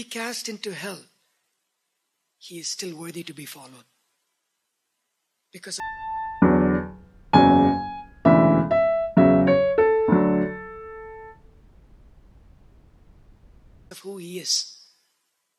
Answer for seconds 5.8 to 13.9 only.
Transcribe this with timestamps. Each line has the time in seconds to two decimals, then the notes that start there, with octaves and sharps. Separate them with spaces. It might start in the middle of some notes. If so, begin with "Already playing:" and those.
Already playing: A5
6.42 E2 D3 F#3
7.33 F#1 E2 C#3 F#3 G#5
8.25 E1 D2 C#3 E3 E5
8.71 E5
9.17 E2 C#3 F#3 E5
9.47 C#5
9.78 A4
10.08 D2 D3 F#3